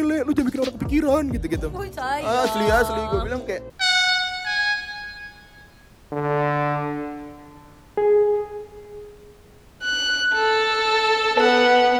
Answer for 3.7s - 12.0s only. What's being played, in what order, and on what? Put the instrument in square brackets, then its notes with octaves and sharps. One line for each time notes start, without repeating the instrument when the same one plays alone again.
[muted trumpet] F#5
G#5
[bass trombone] D3
[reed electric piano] G#4
[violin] F#6
A4
B3 F#5